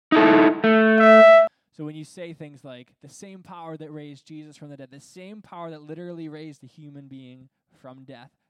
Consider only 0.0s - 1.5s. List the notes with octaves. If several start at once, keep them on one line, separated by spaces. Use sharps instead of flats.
D#4 E4 A4
A3
E5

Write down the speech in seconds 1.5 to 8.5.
so when you say things like the same power that raised Jesus from the dead, the same power that literally raised a human being from death